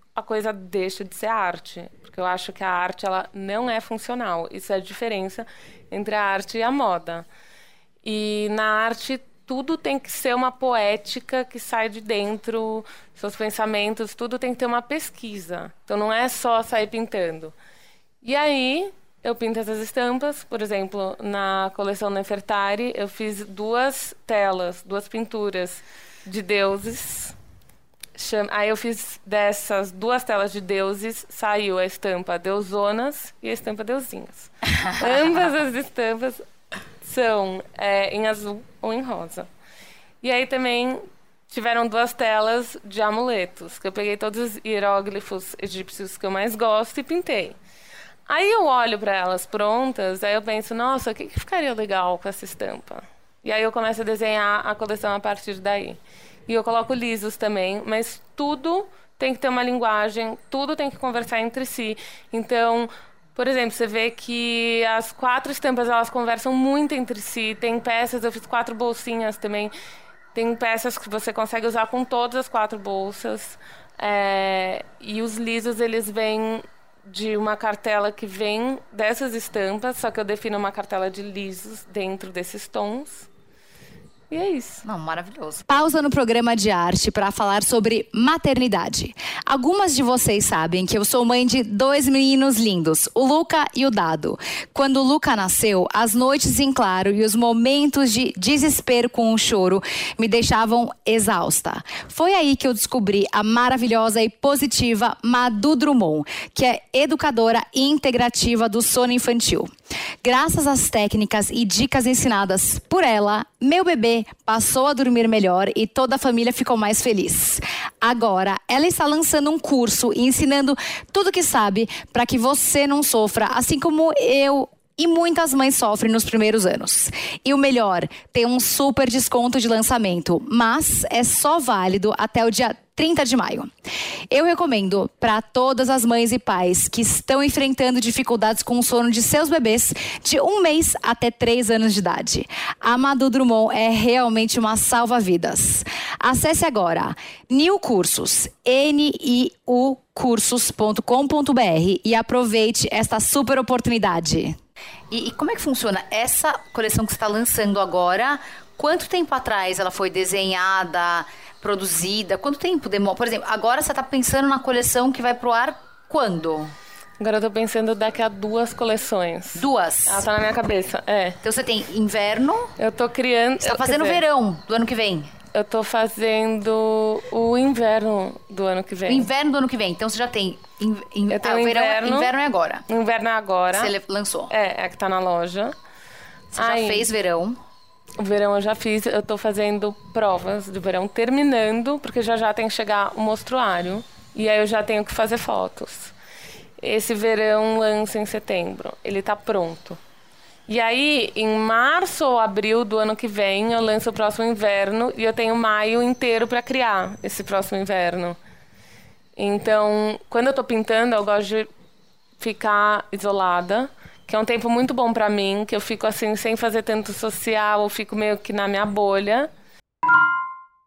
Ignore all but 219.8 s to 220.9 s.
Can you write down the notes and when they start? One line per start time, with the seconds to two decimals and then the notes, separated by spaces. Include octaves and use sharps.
220.03 B5
220.09 F6
220.14 C6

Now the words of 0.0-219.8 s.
a coisa deixa de ser arte. Porque eu acho que a arte ela não é funcional. Isso é a diferença entre a arte e a moda. E na arte tudo tem que ser uma poética que sai de dentro, seus pensamentos, tudo tem que ter uma pesquisa. Então não é só sair pintando. E aí eu pinto essas estampas, por exemplo, na coleção Nefertari, eu fiz duas telas, duas pinturas de deuses. Aí eu fiz dessas duas telas de deuses, saiu a estampa Deusonas e a estampa Deusinhas. Ambas as estampas são é, em azul ou em rosa. E aí também tiveram duas telas de amuletos, que eu peguei todos os hieróglifos egípcios que eu mais gosto e pintei. Aí eu olho para elas prontas, aí eu penso, nossa, o que, que ficaria legal com essa estampa? E aí eu começo a desenhar a coleção a partir daí. E eu coloco lisos também, mas tudo tem que ter uma linguagem, tudo tem que conversar entre si. Então, por exemplo, você vê que as quatro estampas elas conversam muito entre si. Tem peças, eu fiz quatro bolsinhas também. Tem peças que você consegue usar com todas as quatro bolsas. É, e os lisos eles vêm de uma cartela que vem dessas estampas, só que eu defino uma cartela de lisos dentro desses tons. E é isso. Não, maravilhoso. Pausa no programa de arte para falar sobre maternidade. Algumas de vocês sabem que eu sou mãe de dois meninos lindos, o Luca e o Dado. Quando o Luca nasceu, as noites em claro e os momentos de desespero com o choro me deixavam exausta. Foi aí que eu descobri a maravilhosa e positiva Madu Drummond, que é educadora integrativa do sono infantil. Graças às técnicas e dicas ensinadas por ela, meu bebê passou a dormir melhor e toda a família ficou mais feliz. Agora, ela está lançando um curso e ensinando tudo que sabe para que você não sofra, assim como eu e muitas mães sofrem nos primeiros anos. E o melhor, tem um super desconto de lançamento, mas é só válido até o dia 30 de maio. Eu recomendo para todas as mães e pais que estão enfrentando dificuldades com o sono de seus bebês de um mês até três anos de idade. A Madu Drummond é realmente uma salva-vidas. Acesse agora New Cursos, N-I-U cursos.com.br e aproveite esta super oportunidade. E, e, como é que funciona? Essa coleção que você está lançando agora, quanto tempo atrás ela foi desenhada, produzida? Quanto tempo demora? Por exemplo, agora você está pensando na coleção que vai pro ar quando? Agora eu tô pensando daqui a duas coleções. Duas? Ela tá na minha cabeça, é. Então você tem inverno. Eu tô criando. Você tá fazendo dizer, verão do ano que vem. Eu tô fazendo o inverno do ano que O vem. inverno do ano que vem. Então você já tem. In, in, Eu tenho ah, o verão, inverno. inverno é agora. O inverno é agora. Você lançou. É, é que tá na loja. Você já Aí, fez verão. O verão eu já fiz, eu tô fazendo provas do verão terminando, porque já já tem que chegar o mostruário. E aí eu já tenho que fazer fotos. Esse verão lança em setembro. Ele tá pronto. E aí, em março ou abril do ano que vem, eu lanço o próximo inverno e eu tenho maio inteiro para criar esse próximo inverno. Então, quando eu tô pintando, eu gosto de ficar isolada, que é um tempo muito bom pra mim, que eu fico assim sem fazer tanto social, eu fico meio que na minha bolha.